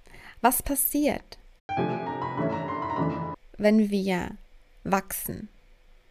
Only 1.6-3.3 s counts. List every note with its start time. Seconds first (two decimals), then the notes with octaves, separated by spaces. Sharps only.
1.69 G5
1.77 C3 F3 A3 D4 G#5
2.06 A#5
2.22 B5
2.37 G2 E3 A3 C#4 E4 B5
2.52 A#5
2.68 C6
2.82 B5
2.90 A#5
2.96 F2 C#3 E3 A3 D4 B5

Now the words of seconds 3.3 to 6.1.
wenn wir wachsen?